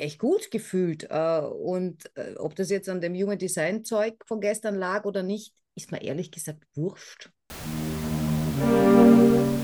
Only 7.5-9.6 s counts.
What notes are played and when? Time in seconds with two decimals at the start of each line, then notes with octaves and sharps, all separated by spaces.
7.63 D#2
8.57 C#3 G3 A#3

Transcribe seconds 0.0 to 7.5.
echt gut gefühlt. Äh, und äh, ob das jetzt an dem Human Design Zeug von gestern lag oder nicht, ist mir ehrlich gesagt wurscht.